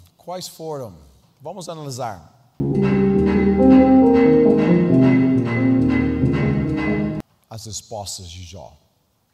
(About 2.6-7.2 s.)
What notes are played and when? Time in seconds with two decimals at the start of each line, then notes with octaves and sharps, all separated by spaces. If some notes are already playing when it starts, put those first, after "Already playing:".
Already playing: C#2
2.71 G3
2.92 G3
3.14 D#2
3.36 G3
3.59 C4
3.80 C4
4.02 A#3
4.24 D#3
4.45 G#3
4.67 F3
4.89 C3
5.12 C3
5.34 A#2
5.56 C4
5.78 D#2
5.99 D#3
6.21 C#2
6.43 G#3
6.64 D#3
6.87 G#3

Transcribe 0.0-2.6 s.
quais foram? Vamos analisar